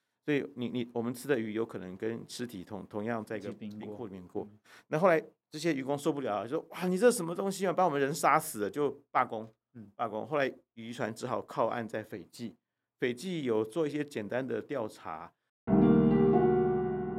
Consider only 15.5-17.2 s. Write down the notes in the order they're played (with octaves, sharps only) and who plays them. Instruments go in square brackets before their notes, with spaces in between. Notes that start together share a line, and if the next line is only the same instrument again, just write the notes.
[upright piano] C2 C3 D#3 A3
A#3
G4
F#4